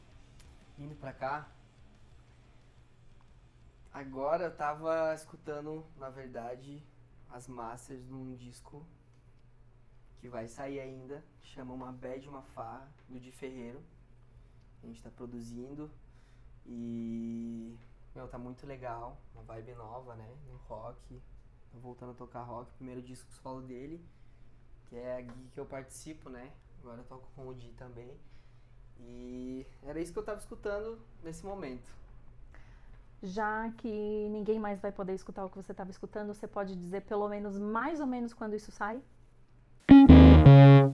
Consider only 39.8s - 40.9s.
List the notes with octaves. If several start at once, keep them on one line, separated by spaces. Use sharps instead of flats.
C#4
D#2 C4
C#3